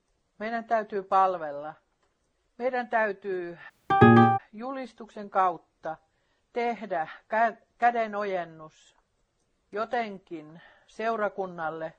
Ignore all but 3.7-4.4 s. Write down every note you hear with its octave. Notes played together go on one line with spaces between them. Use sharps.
G4
A#2 G#4
G4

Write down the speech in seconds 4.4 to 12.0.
julistuksen kautta tehdä kädenojennus jotenkin seurakunnalle,